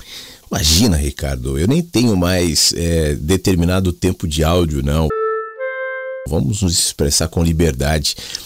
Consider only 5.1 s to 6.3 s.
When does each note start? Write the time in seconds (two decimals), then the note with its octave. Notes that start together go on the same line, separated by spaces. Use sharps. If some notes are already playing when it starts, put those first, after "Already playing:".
Already playing: A4
5.59 C5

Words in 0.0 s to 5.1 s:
Imagina, Ricardo, eu nem tenho mais é, determinado tempo de áudio, não.